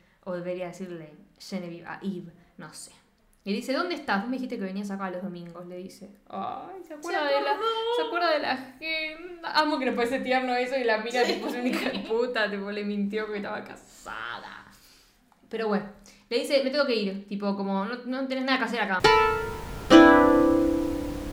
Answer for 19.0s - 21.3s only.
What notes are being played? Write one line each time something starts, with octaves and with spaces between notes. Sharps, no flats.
A4 A#4 A5 B5
C4 D4 E4 B4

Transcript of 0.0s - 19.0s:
O debería decirle Genevieve a Eve. No sé. Y dice, ¿dónde estás? Vos me dijiste que venías acá los domingos, le dice. Ay, se acuerda, Se de la, se acuerda de la gente. Amo que le puede ser tierno eso y la mira tipo es de puta, tipo le mintió que estaba casada. Pero bueno, le dice, me tengo que ir, tipo como no, no tenés nada que hacer acá